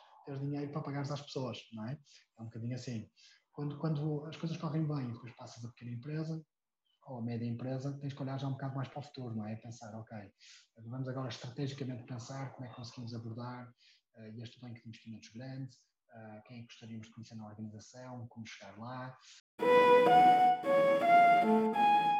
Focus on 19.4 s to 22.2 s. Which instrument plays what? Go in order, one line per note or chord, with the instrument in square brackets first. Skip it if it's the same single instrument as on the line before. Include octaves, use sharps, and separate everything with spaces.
[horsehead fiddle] B4
F#5
C#5
F5
A3
G#5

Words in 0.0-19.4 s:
ter dinheiro para pagar às pessoas, não é? É um bocadinho assim. Quando, quando as coisas correm bem e depois passas a pequena empresa ou a média empresa, tens que olhar já um bocado mais para o futuro, não é? Pensar, ok, vamos agora estrategicamente pensar como é que conseguimos abordar uh, este banco de investimentos grande, uh, quem é gostaríamos de conhecer na organização, como chegar lá,